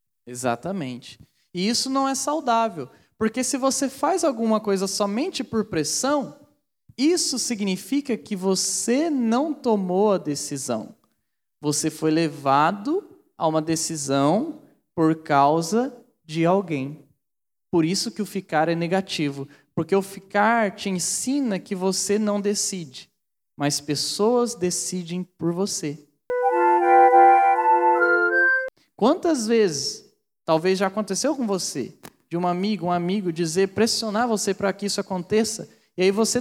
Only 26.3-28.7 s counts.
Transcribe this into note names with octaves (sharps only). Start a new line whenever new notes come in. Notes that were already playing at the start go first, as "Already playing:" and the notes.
Already playing: B4
G5
F4 A5
B4 G5
F4 G5
B4
A5
F4
E6
A4 F6
C5 G6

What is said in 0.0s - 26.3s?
Exatamente. E isso não é saudável, porque se você faz alguma coisa somente por pressão, isso significa que você não tomou a decisão. Você foi levado a uma decisão por causa de alguém. Por isso que o ficar é negativo, porque o ficar te ensina que você não decide, mas pessoas decidem por você.